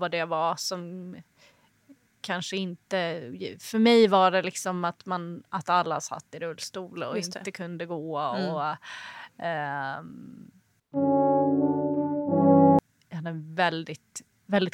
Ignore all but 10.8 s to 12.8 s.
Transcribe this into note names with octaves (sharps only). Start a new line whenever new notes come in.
F#2 D3 C#4
D4
D4
G2 E3 C#4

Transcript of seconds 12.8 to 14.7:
jag hade en väldigt, väldigt